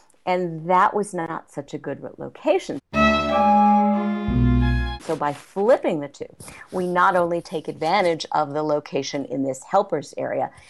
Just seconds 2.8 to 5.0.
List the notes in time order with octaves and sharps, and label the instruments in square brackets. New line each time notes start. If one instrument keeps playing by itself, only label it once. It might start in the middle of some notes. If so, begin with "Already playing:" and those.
[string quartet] D2 [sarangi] E5
[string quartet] G#3 [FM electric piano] D5 D6 E6 [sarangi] G#5
[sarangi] F4
[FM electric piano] B1 B2
[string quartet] G#5